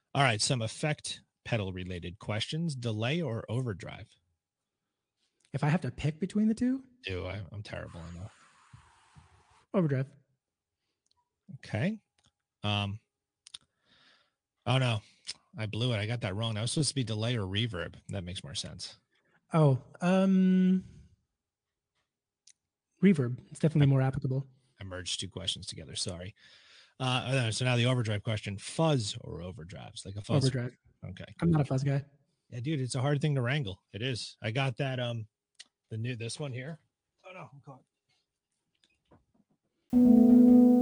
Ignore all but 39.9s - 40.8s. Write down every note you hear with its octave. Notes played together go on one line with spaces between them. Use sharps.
B3
A3
B3
B3
B3